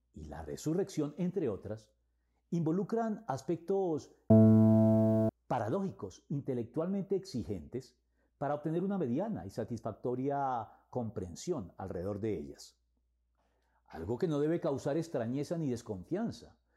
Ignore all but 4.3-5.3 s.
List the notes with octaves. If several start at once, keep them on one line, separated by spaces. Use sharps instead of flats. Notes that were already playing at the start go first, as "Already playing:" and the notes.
Already playing: A2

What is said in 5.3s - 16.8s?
paradójicos, intelectualmente exigentes, para obtener una mediana y satisfactoria comprensión alrededor de ellas. Algo que no debe causar extrañeza ni desconfianza,